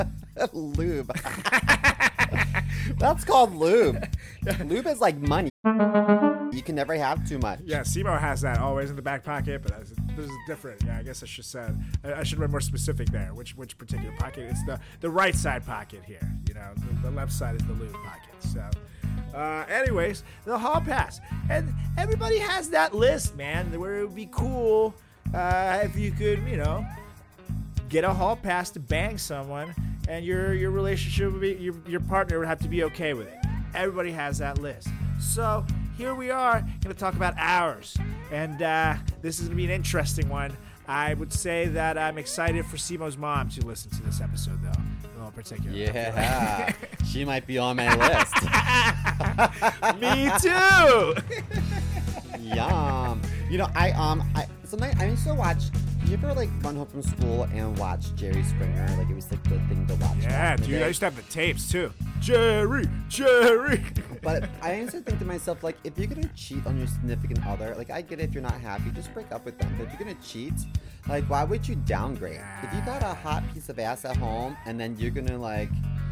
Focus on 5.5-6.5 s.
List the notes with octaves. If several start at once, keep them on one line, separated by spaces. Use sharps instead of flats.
A3
G#3
G#3
G#3
D4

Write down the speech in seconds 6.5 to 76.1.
You can never have too much. Yeah, Simo has that always in the back pocket, but that's, this is different. Yeah, I guess I should said I, I should have been more specific there. Which which particular pocket? It's the the right side pocket here. You know, the, the left side is the lube pocket. So, uh, anyways, the hall pass, and everybody has that list, man, where it would be cool uh, if you could, you know, get a hall pass to bang someone, and your your relationship would be your your partner would have to be okay with it. Everybody has that list. So here we are, going to talk about ours, and uh, this is going to be an interesting one. I would say that I'm excited for Simo's mom to listen to this episode, though, in particular. Yeah, she might be on my list. Me too. Yum. You know, I um, I sometimes I used to watch. You ever like run home from school and watch Jerry Springer? Like it was like the good thing to watch. yeah, dude, I used to have the tapes too. Jerry, Jerry. But I used to think to myself, like, if you're gonna cheat on your significant other, like, I get it if you're not happy, just break up with them. But if you're gonna cheat, like, why would you downgrade? If you got a hot piece of ass at home and then you're gonna like